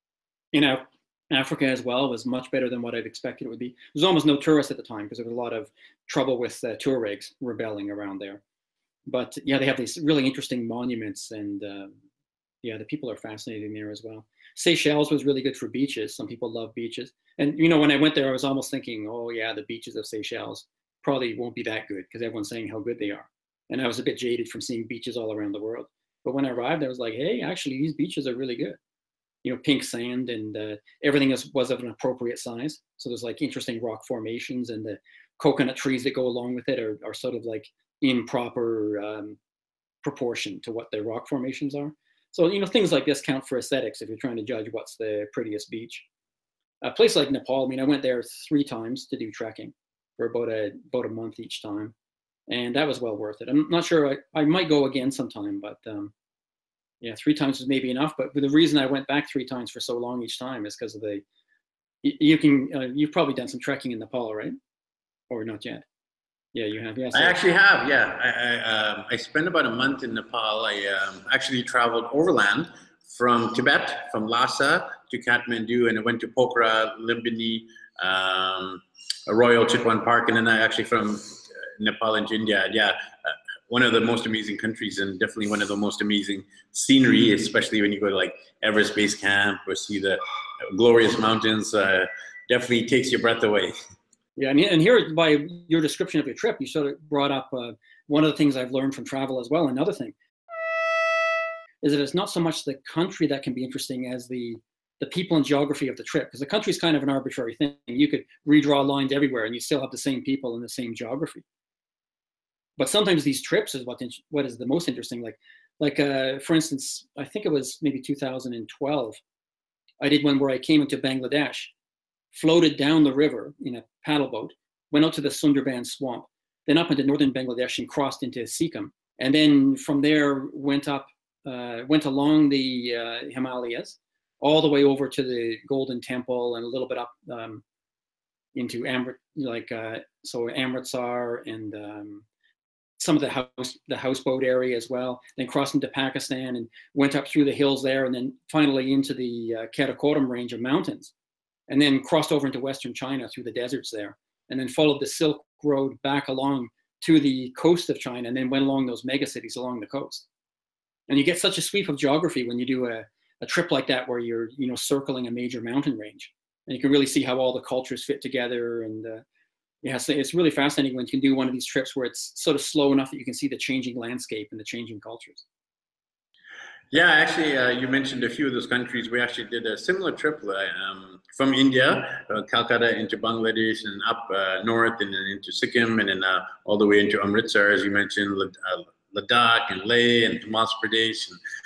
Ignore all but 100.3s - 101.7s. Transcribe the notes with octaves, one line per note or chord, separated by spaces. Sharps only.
E5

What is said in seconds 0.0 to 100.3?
you know, Africa as well was much better than what I'd expected it would be. There was almost no tourists at the time because there was a lot of trouble with uh, Tuaregs rebelling around there. But yeah, they have these really interesting monuments, and uh, yeah, the people are fascinating there as well. Seychelles was really good for beaches. Some people love beaches, and you know, when I went there, I was almost thinking, oh yeah, the beaches of Seychelles probably won't be that good because everyone's saying how good they are. And I was a bit jaded from seeing beaches all around the world. But when I arrived, I was like, hey, actually, these beaches are really good. You know, pink sand and uh, everything is, was of an appropriate size. So there's like interesting rock formations and the coconut trees that go along with it are, are sort of like in proper um, proportion to what the rock formations are. So, you know, things like this count for aesthetics if you're trying to judge what's the prettiest beach. A place like Nepal, I mean, I went there three times to do trekking for about a, about a month each time and that was well worth it. I'm not sure I, I might go again sometime, but um, yeah, three times was maybe enough. But the reason I went back three times for so long each time is because of the you can uh, you've probably done some trekking in Nepal, right? Or not yet? Yeah, you have. Yes, I actually have. Yeah, I I, um, I spent about a month in Nepal. I um, actually traveled overland from Tibet, from Lhasa to Kathmandu, and I went to Pokhara, Lumbini, um, Royal Chitwan Park, and then I actually from Nepal and India. Yeah, uh, one of the most amazing countries and definitely one of the most amazing scenery, especially when you go to like Everest Base Camp or see the glorious mountains. Uh, definitely takes your breath away. Yeah, and, and here by your description of your trip, you sort of brought up uh, one of the things I've learned from travel as well. Another thing